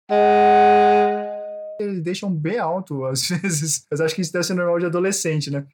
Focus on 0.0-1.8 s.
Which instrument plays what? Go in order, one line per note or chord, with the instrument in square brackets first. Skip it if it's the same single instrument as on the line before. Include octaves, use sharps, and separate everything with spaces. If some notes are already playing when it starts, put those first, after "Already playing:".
[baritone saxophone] G#3 [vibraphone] D#5 [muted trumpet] F#5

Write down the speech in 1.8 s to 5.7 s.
eles deixam bem alto, às vezes. Mas acho que isso deve ser normal de adolescente, né?